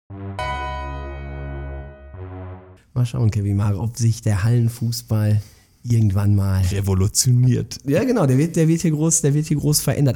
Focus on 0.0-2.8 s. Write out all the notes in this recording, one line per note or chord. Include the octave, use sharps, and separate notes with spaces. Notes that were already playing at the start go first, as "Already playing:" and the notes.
G2
C#2 D#5 F#5 B5
F#2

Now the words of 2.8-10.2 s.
Mal schauen, Kevin Mare, ob sich der Hallenfußball irgendwann mal Revolutioniert. Ja, genau, der wird, der wird hier groß, der wird hier groß verändert.